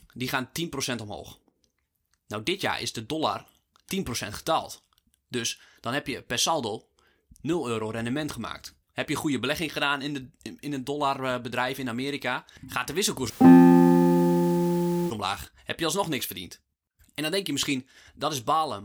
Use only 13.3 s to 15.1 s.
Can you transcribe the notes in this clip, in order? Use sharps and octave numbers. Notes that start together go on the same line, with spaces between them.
F3 C4